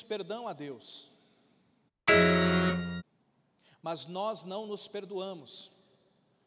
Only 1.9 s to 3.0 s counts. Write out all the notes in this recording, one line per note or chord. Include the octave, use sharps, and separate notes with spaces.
F2 F#3 E4 G#4 D#5 F6 A#6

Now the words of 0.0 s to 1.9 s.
perdão a Deus,